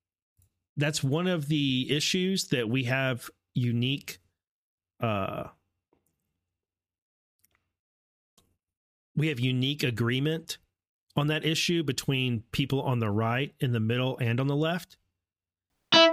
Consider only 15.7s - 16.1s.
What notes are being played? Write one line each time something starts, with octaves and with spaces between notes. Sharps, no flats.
E4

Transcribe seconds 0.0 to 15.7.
that's one of the issues that we have unique uh we have unique agreement on that issue between people on the right, in the middle, and on the left.